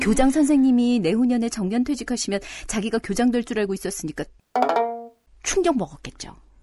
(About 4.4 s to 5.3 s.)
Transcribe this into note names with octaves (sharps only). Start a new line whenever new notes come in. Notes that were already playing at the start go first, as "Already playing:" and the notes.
B3
C#3
E3
A#3